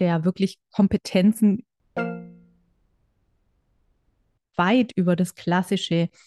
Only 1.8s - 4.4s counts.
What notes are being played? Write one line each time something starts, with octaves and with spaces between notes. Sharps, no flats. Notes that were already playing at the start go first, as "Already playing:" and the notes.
F3 A#3 A#4 F6 C7 E7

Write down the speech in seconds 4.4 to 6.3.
weit über das klassische